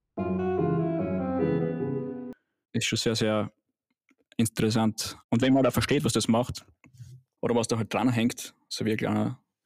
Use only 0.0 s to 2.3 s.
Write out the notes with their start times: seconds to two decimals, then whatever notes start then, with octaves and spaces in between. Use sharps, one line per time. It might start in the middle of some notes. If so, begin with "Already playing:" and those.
0.17 F#2 F4
0.38 F#4
0.58 C#3 E3 G#3 F4
0.79 E4
0.99 F#2 C#4
1.19 C4
1.39 C#3 E3 G#3 B3
1.60 B3
1.80 C#3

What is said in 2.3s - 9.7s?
Ist schon sehr, sehr interessant. Und wenn man da versteht, was das macht, oder was da halt dranhängt, so wie ein kleiner,